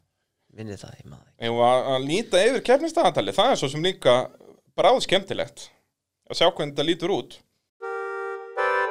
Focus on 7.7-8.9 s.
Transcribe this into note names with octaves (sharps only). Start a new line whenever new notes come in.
G4 A#4
G4 A4 B4 C5 D5 G5